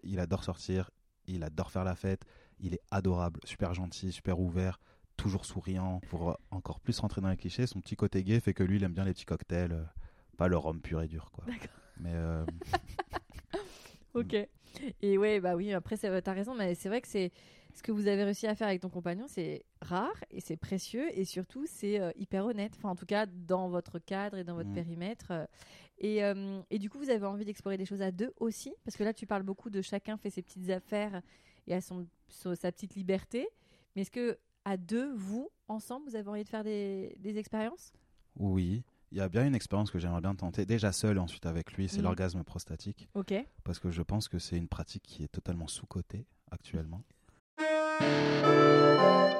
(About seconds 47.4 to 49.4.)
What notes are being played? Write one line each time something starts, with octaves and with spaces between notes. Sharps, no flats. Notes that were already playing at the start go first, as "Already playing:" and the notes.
D#4
D3 D4 E4
B2 D3 E4 A4 D5
F#3 G#3 C4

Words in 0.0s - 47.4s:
Il adore sortir, il adore faire la fête, il est adorable, super gentil, super ouvert, toujours souriant. Pour encore plus rentrer dans les clichés, son petit côté gay fait que lui, il aime bien les petits cocktails, euh, pas le rhum pur et dur, quoi. Mais euh... ok. Et ouais, bah oui. Après, t'as raison, mais c'est vrai que c'est ce que vous avez réussi à faire avec ton compagnon, c'est rare et c'est précieux et surtout c'est euh, hyper honnête. Enfin, en tout cas, dans votre cadre et dans votre mm. périmètre. Euh, et, euh, et, du coup, vous avez envie d'explorer des choses à deux aussi, parce que là, tu parles beaucoup de chacun fait ses petites affaires et a son, sa petite liberté. Mais est-ce que à deux, vous, ensemble, vous avez envie de faire des, des expériences? Oui. Il y a bien une expérience que j'aimerais bien tenter, déjà seul et ensuite avec lui, c'est mm. l'orgasme prostatique. Ok. Parce que je pense que c'est une pratique qui est totalement sous-cotée actuellement.